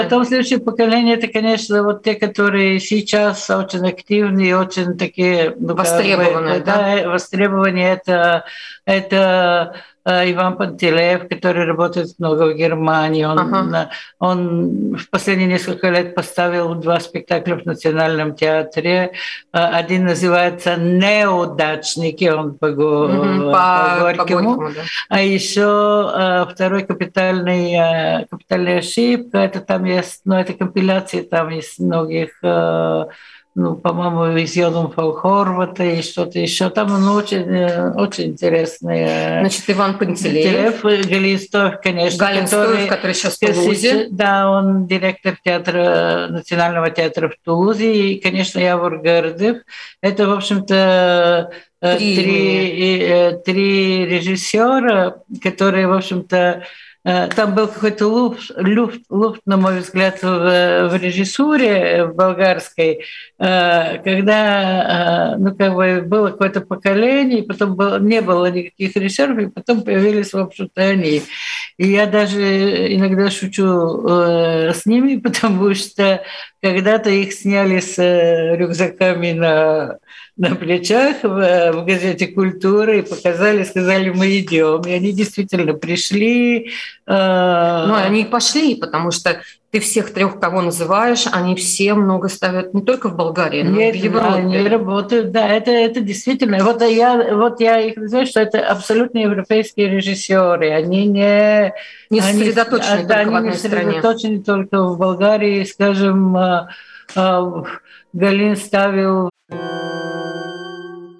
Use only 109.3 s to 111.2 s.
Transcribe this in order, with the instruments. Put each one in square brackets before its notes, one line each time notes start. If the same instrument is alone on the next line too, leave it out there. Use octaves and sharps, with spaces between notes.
[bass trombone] E3 [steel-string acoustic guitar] F3 [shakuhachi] F#4 [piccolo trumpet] G6